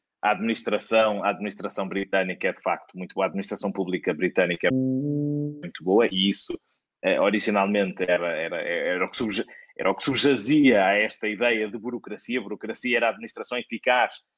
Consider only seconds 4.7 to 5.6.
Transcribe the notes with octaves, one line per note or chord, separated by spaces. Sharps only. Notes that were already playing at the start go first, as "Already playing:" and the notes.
Already playing: C3
D3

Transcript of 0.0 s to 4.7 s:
a administração, a administração britânica é de facto muito boa, a administração pública britânica é